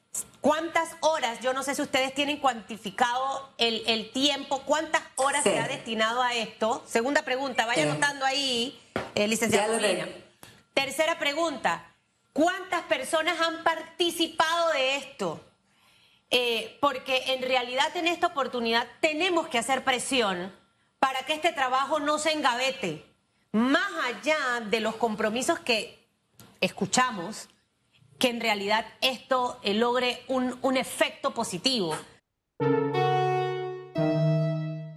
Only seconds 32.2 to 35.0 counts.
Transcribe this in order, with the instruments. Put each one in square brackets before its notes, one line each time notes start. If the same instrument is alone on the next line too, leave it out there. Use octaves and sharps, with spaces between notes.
[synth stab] C#3 A4 A#4
[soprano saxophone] F#4
[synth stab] D#3 D#4 [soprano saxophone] E5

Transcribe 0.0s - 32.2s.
¿Cuántas horas? Yo no sé si ustedes tienen cuantificado el, tiempo, ¿cuántas horas se ha destinado a esto? Segunda pregunta, vaya anotando ahí, eh, licenciado Tercera pregunta, ¿cuántas personas han participado de esto? Eh, porque en realidad en esta oportunidad tenemos que hacer presión para que este trabajo no se engavete, más allá de los compromisos que escuchamos que en realidad esto eh, logre un, un efecto positivo.